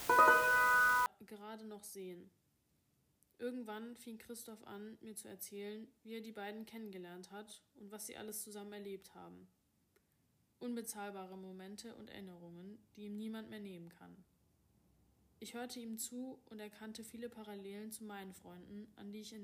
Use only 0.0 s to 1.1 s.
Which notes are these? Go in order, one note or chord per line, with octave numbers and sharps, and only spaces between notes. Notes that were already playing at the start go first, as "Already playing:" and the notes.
B4
D#5
B4